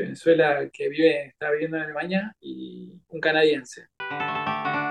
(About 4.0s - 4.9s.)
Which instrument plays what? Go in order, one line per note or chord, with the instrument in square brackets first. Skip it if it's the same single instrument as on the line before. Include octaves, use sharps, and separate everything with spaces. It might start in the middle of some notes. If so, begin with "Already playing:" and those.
Already playing: [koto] G4 B4
D3
A4
A3
A4
A3 G4
D3 F#4
D4